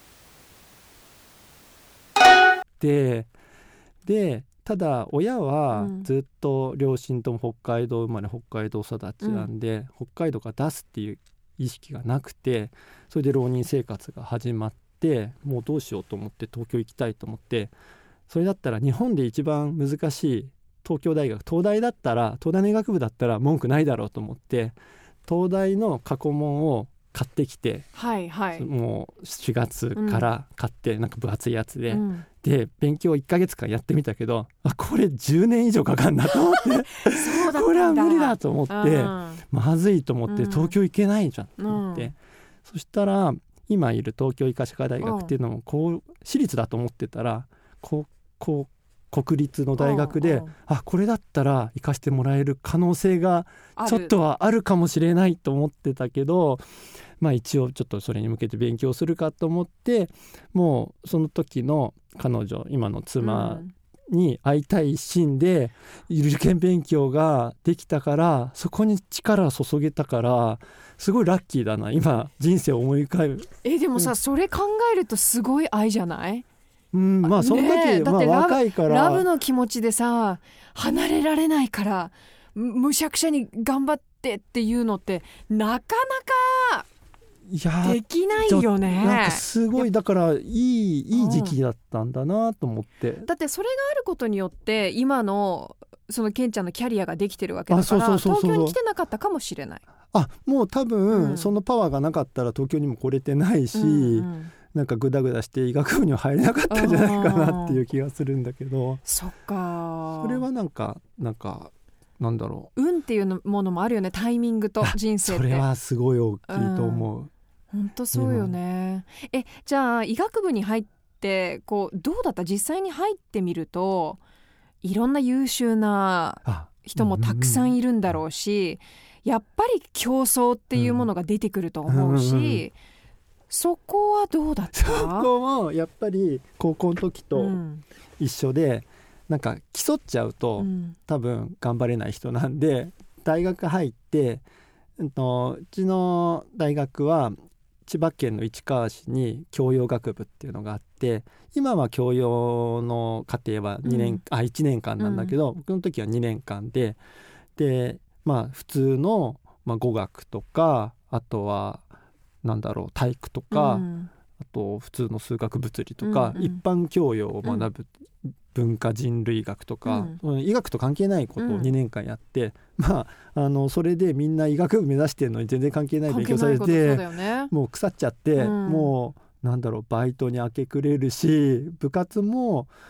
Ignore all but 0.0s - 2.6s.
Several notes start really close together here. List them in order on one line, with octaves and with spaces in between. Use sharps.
G#4 F#5 F#4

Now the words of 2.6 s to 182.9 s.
てでただ親はうん。ずっと両親とも北海道生まれ北海道育ちなんで、北海道から出すっていう意識がなくてそれで浪人生活が始まってもうどうしようと思って東京行きたいと思ってそれだったら日本で一番難しい東京大学東大だったら東大の医学部だったら文句ないだろうと思って東大の過去問を買ってきて、はいはい。もう4月から買って、なんか分厚いやつで、うん。で勉強1ヶ月間やってみたけどあこれ10年以上かかんなと思って。これは無理だと思ってうん。まずいと思ってうん。東京行けないじゃんと思って、うん。そしたら今いる東京医科歯科大学っていうのもこう私立だと思ってたらこうこう国立の大学で、うんうん。あこれだったら行かしてもらえる可能性がちょっとはあるかもしれないと思ってたけどまあ一応ちょっとそれに向けて勉強するかと思ってもうその時の彼女今の妻うん。に会いたい一心で受験勉強ができたからそこに力を注げたからすごいラッキーだな今人生を思い浮かべる。えでもさ、それ考えるとすごい愛じゃない？うんまあその時、まあ若いから。ラブの気持ちでさ離れられないからむむしゃくしゃに頑張ってっていうのってなかいやなかできないよね。なんかすごいだからいいいい時期だったんだなと思って、だってそれがあることによって今のそのケンちゃんのキャリアができてるわけだからあそうそうそうそう。東京に来てなかったかもしれない。あもう多分、うん。そのパワーがなかったら東京にも来れてないし、うんうんなんかグダグダして医学部には入れなかったんじゃないかなっていう気がするんだけど。そっか。それはなんかなんかなんだろう。運っていうのものもあるよねタイミングと人生って。それはすごい大きいと思う。本当そうよね。えじゃあ医学部に入ってこうどうだった？実際に入ってみるといろんな優秀なあ人もたくさんいいるんだろうし、やっぱり競争っていうものが出てくると思うし、うんうんうんそこはどうだった？そこもやっぱり高校の時とうん。一緒で、なんか競っちゃうと、うん。多分頑張れない人なんで大学入って、うんと、うちの大学は 千葉県の市川市に教養学部っていうのがあって今は教養の課程は2年、うん。あ1年間なんだけど、僕の時は2年間で でまあ普通の、まあ、語学とかあとはなんだろう体育とか、うん。あと普通の数学物理とか、うんうん。一般教養を学ぶ、文化人類学とか、うん。医学と関係ないことをうん。2年間やって、まああのそれでみんな医学部目指してるのに全然関係ない勉強されてね。もう腐っちゃって、うん。もうなんだろうバイトに明け暮れるし部活も